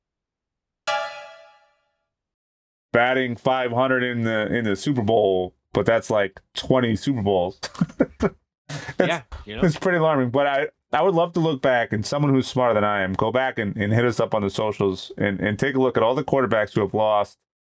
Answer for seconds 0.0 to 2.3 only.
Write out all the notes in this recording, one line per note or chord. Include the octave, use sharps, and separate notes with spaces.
D5 E5 G#5 F6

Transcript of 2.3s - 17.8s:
batting 500 in the in the Super Bowl, but that's like 20 Super Bowls. yeah, you know. It's pretty alarming, but I, I would love to look back and someone who's smarter than I am, go back and, and hit us up on the socials and, and take a look at all the quarterbacks who have lost